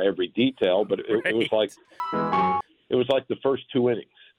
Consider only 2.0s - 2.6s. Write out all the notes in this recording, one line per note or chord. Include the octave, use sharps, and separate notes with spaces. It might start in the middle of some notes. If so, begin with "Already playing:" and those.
Already playing: B5 E6
E3 G#3 B3
F#2 G#5 C#6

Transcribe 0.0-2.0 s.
every detail, but it, it was like